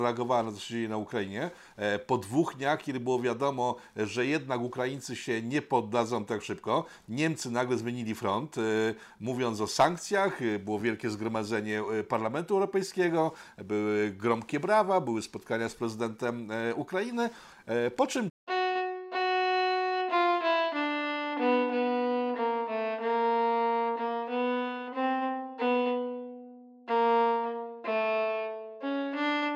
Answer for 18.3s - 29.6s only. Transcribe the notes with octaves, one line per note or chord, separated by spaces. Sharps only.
F#4
F#4
F4
E4
D4
B3
B3
A#3
A3
A#3
A#3
B3
C4
B3
A#3
A3
C#4
D4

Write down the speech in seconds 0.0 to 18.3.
reagowała na to, co się dzieje na Ukrainie. E, po dwóch dniach, kiedy było wiadomo, że jednak Ukraińcy się nie poddadzą tak szybko, Niemcy nagle zmienili front, e, mówiąc o sankcjach. Było wielkie zgromadzenie Parlamentu Europejskiego, były gromkie brawa, były spotkania z prezydentem Ukrainy. Po czym